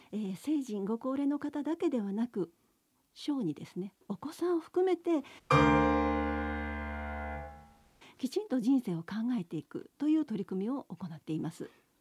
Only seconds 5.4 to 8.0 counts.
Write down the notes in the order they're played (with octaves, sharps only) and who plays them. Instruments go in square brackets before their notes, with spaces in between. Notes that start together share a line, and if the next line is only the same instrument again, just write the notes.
[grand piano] D2 D3 A#4 C5 D6 D7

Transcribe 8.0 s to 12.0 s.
きちんと人生を考えていくという取り組みを行っています。